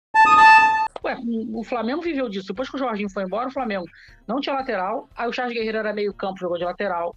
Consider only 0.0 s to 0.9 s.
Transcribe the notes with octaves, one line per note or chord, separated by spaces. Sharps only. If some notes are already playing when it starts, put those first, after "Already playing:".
A5
D#6
A5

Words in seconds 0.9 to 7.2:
Ué, o Flamengo viveu disso. Depois que o Jorginho foi embora, o Flamengo não tinha lateral. Aí o Charles Guerreiro era meio campo, jogou de lateral.